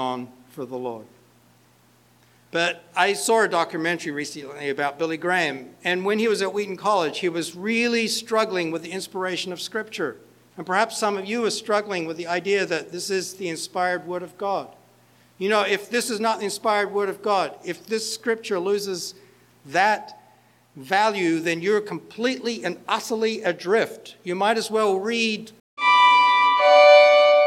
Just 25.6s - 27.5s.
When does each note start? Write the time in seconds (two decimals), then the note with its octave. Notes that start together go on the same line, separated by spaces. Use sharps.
25.80 B5 D6
26.58 D5 F#5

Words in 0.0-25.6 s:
on for the Lord. But I saw a documentary recently about Billy Graham, and when he was at Wheaton College, he was really struggling with the inspiration of Scripture. And perhaps some of you are struggling with the idea that this is the inspired Word of God. You know, if this is not the inspired Word of God, if this Scripture loses that value, then you're completely and utterly adrift. You might as well read